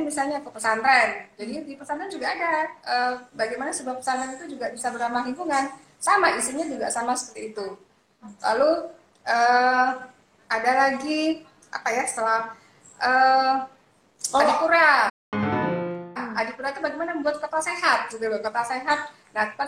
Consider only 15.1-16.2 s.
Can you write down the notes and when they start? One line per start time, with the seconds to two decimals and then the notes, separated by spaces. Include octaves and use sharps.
15.33 G#2
15.43 D3
15.52 B2
15.62 F3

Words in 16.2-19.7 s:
Adipura itu bagaimana membuat kota sehat, gitu loh, kota sehat. Nah, kota